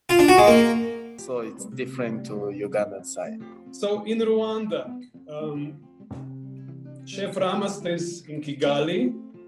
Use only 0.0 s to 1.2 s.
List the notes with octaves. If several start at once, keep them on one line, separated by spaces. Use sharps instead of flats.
F4
D4
F#4
G#3
A#3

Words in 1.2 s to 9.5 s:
So it's different to Ugandan side. So in Rwanda, um, Chef Rama stays in Kigali.